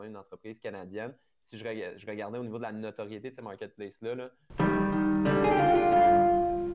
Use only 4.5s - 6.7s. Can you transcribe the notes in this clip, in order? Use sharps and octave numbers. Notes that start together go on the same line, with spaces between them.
D#3 G3
D#3
D3 G3
G#4
G4
D3 F4
F4
G2 F4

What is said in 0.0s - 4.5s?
même une entreprise canadienne. Si je, je regardais au niveau de la notoriété de ces marketplaces-là, là,